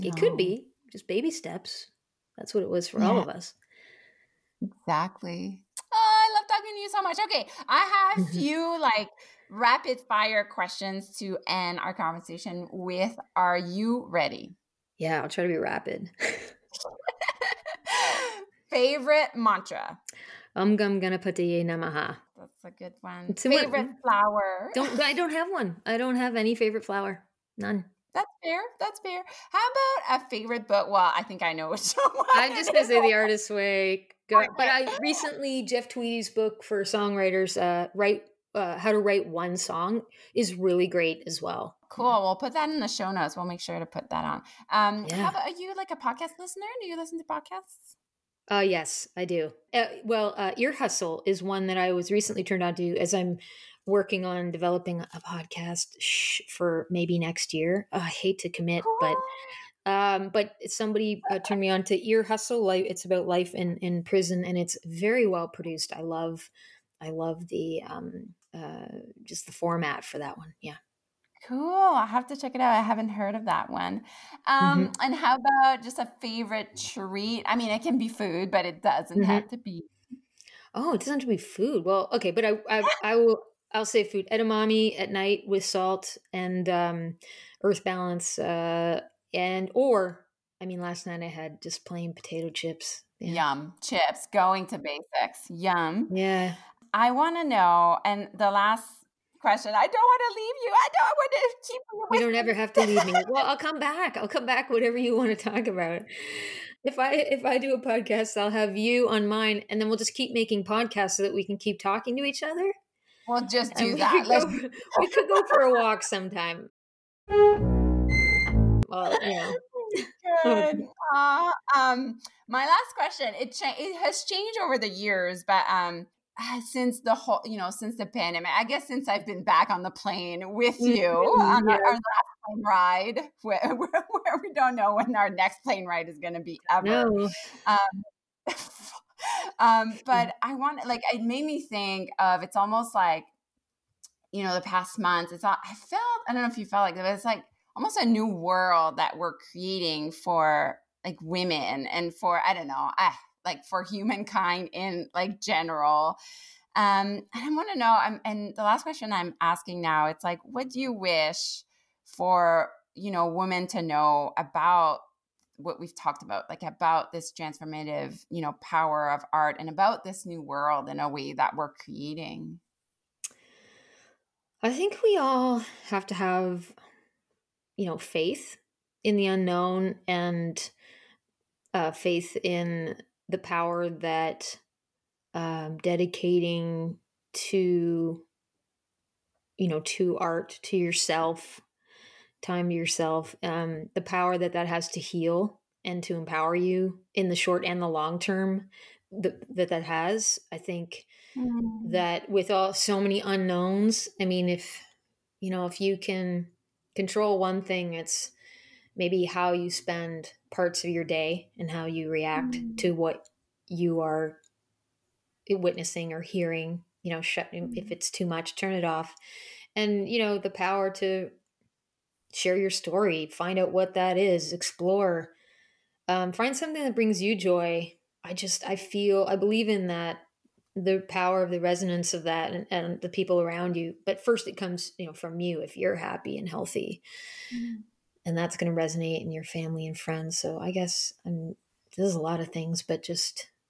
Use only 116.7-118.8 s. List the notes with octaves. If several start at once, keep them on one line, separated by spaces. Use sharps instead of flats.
G#4
B1
C7
A1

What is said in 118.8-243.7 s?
Well, you know. Good. Uh, um, my last question. It cha- it has changed over the years, but um, since the whole, you know, since the pandemic, I guess since I've been back on the plane with you mm-hmm. on our, our last plane ride, where, where, where, we don't know when our next plane ride is going to be ever. No. Um, um, but I want, like, it made me think of it's almost like, you know, the past months. It's all, I felt, I don't know if you felt like it, but it's like almost a new world that we're creating for like women and for, I don't know, I, like for humankind in like general. Um, and I want to know, I'm, and the last question I'm asking now, it's like, what do you wish for, you know, women to know about what we've talked about, like about this transformative, you know, power of art and about this new world in a way that we're creating? I think we all have to have, you know, faith in the unknown and uh, faith in the power that um, dedicating to you know to art to yourself time to yourself um, the power that that has to heal and to empower you in the short and the long term that that, that has i think mm. that with all so many unknowns i mean if you know if you can control one thing it's maybe how you spend parts of your day and how you react mm-hmm. to what you are witnessing or hearing you know shut mm-hmm. if it's too much turn it off and you know the power to share your story find out what that is explore um, find something that brings you joy i just i feel i believe in that the power of the resonance of that and, and the people around you but first it comes you know from you if you're happy and healthy mm-hmm. And that's going to resonate in your family and friends so i guess I'm, there's a lot of things but just